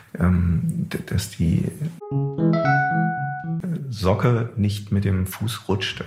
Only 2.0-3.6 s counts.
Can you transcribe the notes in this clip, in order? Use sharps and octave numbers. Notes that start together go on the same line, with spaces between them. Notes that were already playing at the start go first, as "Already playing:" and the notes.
Already playing: G#4
C#3
E3 G#3
E5
C#3 F#5
E3 G#3
C#3
E3